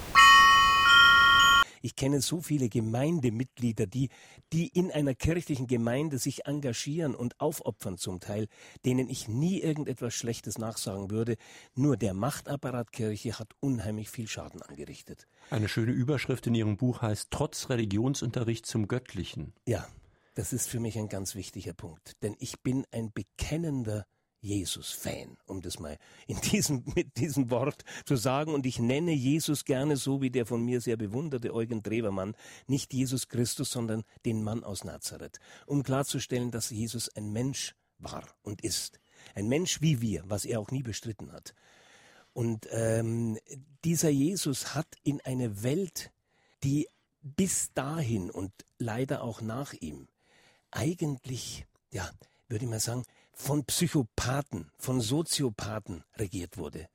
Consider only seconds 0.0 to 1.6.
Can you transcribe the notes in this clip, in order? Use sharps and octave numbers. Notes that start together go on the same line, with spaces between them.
C#6 E6 A#6 C7 D#7 F#7
F6 G7
F#7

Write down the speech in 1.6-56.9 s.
Ich kenne so viele Gemeindemitglieder, die, die in einer kirchlichen Gemeinde sich engagieren und aufopfern zum Teil, denen ich nie irgendetwas Schlechtes nachsagen würde. Nur der Machtapparat Kirche hat unheimlich viel Schaden angerichtet. Eine schöne Überschrift in Ihrem Buch heißt Trotz Religionsunterricht zum Göttlichen. Ja, das ist für mich ein ganz wichtiger Punkt, denn ich bin ein bekennender Jesus-Fan, um das mal in diesem, mit diesem Wort zu sagen. Und ich nenne Jesus gerne so wie der von mir sehr bewunderte Eugen Drewermann, nicht Jesus Christus, sondern den Mann aus Nazareth, um klarzustellen, dass Jesus ein Mensch war und ist. Ein Mensch wie wir, was er auch nie bestritten hat. Und ähm, dieser Jesus hat in eine Welt, die bis dahin und leider auch nach ihm eigentlich, ja, würde ich mal sagen, von Psychopathen, von Soziopathen regiert wurde.